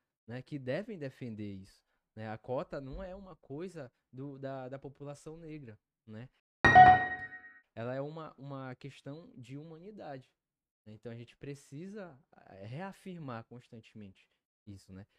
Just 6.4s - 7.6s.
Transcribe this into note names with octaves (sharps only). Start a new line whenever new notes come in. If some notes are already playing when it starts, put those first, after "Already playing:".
A#6
F#5
A#6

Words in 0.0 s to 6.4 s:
né? Que devem defender isso. Né? A cota não é uma coisa do, da, da população negra, né?